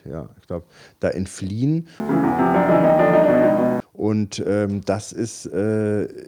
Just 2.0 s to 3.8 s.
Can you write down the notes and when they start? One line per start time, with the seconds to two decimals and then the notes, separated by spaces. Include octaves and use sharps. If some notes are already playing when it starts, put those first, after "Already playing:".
Already playing: D2
2.09 C#3 E3
2.23 E2
2.39 C3 F3
2.54 F#2 D4
2.68 C#3 E3 D#4
2.83 D#2 D#4
2.99 D3 F3 D4
3.13 C2 D#4
3.24 D4
3.28 B2
3.34 D#4
3.44 C#2 D#4
3.58 B2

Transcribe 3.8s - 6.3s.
Und ähm, das ist äh,